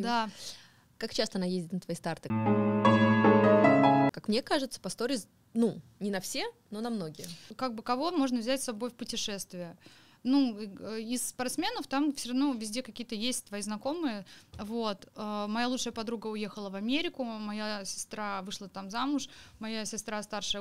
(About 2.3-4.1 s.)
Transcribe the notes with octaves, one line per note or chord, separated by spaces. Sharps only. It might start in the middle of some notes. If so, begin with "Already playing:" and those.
Already playing: A2
G#3
A2 C#5
G#3 A4
D#5
C#3 E5
G#5